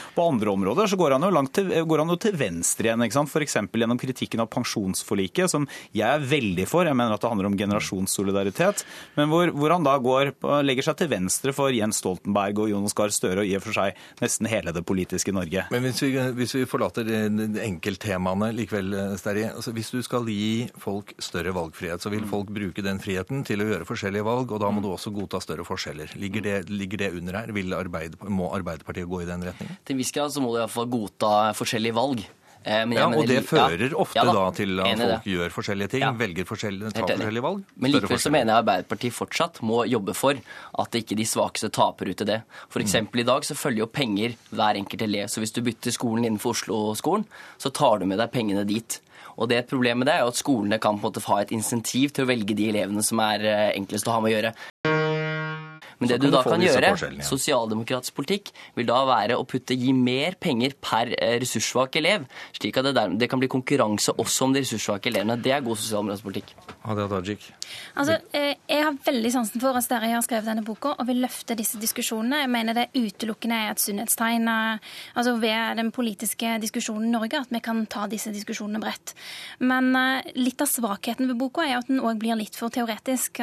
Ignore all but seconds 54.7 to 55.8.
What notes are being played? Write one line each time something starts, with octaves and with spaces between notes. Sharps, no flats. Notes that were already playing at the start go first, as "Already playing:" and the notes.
D#3